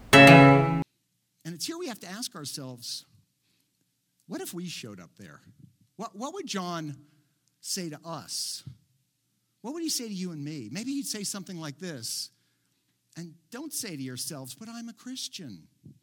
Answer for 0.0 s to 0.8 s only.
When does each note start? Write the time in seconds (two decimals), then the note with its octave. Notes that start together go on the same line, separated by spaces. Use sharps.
0.13 C#3 E5
0.27 E3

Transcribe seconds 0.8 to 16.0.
And it's here we have to ask ourselves what if we showed up there? What, what would John say to us? What would he say to you and me? Maybe he'd say something like this. And don't say to yourselves, but I'm a Christian.